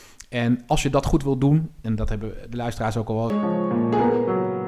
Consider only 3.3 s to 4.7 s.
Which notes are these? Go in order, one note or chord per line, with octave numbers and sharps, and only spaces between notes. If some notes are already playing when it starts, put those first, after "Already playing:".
Already playing: G#3 C#5
F3
A#2
G#4
B3 A#4
F#3